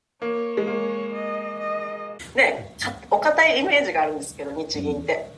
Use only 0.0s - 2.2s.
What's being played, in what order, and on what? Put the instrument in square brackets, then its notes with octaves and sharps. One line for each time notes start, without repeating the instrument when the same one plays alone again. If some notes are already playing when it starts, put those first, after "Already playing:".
[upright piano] A#3 [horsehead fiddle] C#5
[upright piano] G#3
[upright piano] A#3 [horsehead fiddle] C#5
[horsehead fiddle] D#5
D#5